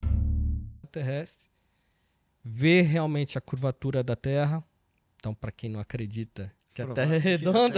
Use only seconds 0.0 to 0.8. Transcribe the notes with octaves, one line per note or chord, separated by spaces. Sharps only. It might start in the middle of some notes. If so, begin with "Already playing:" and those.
D1 G2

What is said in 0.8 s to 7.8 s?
terrestre, ver realmente a curvatura da Terra. Então, para quem não acredita que a Terra é redonda,